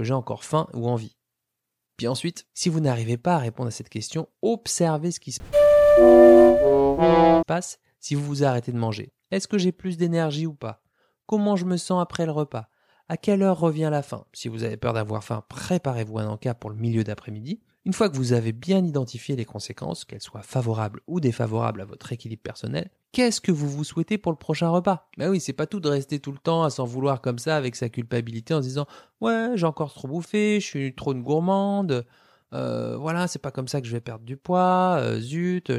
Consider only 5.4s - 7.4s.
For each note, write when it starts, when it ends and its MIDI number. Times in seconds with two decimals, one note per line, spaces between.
5.53 6.74 74
5.98 6.51 59
5.98 6.51 65
6.61 6.92 49
6.99 7.39 52
6.99 7.39 53